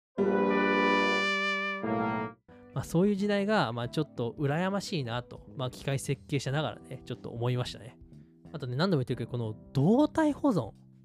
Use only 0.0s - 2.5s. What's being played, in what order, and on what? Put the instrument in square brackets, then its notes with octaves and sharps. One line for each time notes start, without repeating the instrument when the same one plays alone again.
[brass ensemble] A#1 B4 [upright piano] G3
[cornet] D5
[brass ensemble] B1 A2 A#3